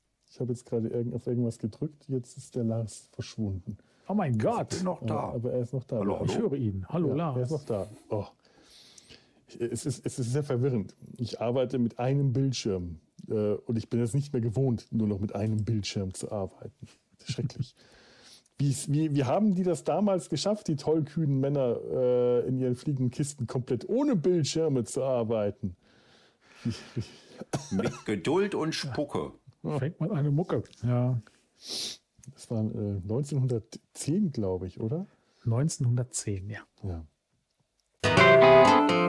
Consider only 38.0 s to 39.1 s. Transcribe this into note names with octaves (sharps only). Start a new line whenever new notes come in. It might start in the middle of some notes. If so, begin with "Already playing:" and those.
E2 D#3 B3
C3 E3 F#3 G4 C5
B3 C4 G#4
D4 A4
F3 C4